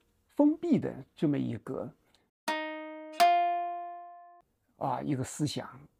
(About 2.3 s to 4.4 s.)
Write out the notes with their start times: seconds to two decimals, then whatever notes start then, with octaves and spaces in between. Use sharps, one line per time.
2.48 D#4
3.20 F4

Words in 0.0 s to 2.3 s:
封闭的这么一个